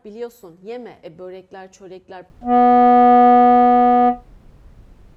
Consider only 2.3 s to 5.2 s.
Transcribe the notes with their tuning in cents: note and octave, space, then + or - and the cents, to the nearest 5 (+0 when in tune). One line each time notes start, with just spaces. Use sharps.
B3 -15